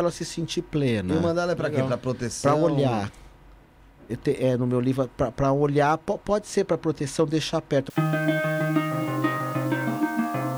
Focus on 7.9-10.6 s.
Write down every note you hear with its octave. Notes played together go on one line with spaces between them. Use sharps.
D#3
D#4
D#4
D#3
D#3
D#4
C3
C3
D#4
C3
C3
D#4
A#3
D#4
A#3
C3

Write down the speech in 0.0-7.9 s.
ela se sentir plena. E o mandala é pra quê? Pra proteção? Para olhar. Eu te- é, no meu livro, para olhar, po- pode ser para proteção deixar perto,